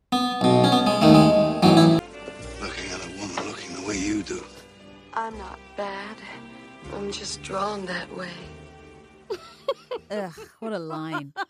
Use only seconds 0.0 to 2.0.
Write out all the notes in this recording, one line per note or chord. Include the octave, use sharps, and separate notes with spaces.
B3
B1 B2
C#4
B3
G#3
D#2 D#3 A3
G#3
A1 A2 E3 F#3
E4